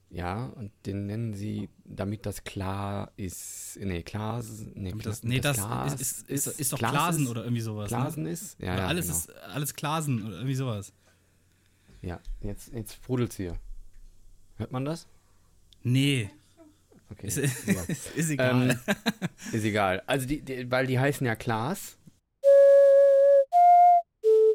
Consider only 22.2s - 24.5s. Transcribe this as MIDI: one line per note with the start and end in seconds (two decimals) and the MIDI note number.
22.44 23.40 73
23.53 23.97 77
24.24 24.50 69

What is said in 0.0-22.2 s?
Ja, und den nennen sie, damit das klar ist. Nee, klar. Nee, Damit klar- das, nee, das Glas ist, ist, ist, ist doch Glas Glasen oder irgendwie sowas. Glasen ne? ist? Ja, ja, alles genau. ist alles Glasen oder irgendwie sowas. Ja, jetzt, jetzt frudelt's hier. Hört man das? Nee. Okay. Ist, egal. ist egal. Ähm, ist egal. Also, die, die, weil die heißen ja Klaas.